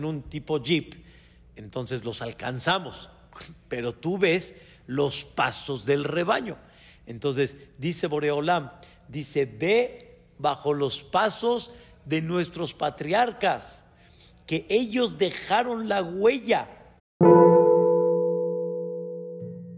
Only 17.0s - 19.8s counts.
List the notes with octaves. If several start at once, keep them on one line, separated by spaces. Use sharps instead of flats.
F3 A4 B4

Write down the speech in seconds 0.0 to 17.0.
un tipo jeep, entonces los alcanzamos. Pero tú ves los pasos del rebaño. Entonces, dice Boreolam, dice, ve bajo los pasos de nuestros patriarcas, que ellos dejaron la huella